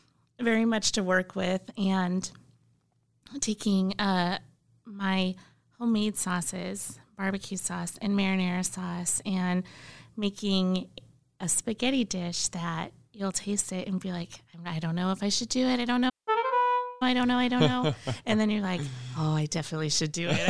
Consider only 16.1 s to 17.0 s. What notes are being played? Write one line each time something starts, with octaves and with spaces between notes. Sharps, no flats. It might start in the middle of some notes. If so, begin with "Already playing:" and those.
A4
A#4
C5
B4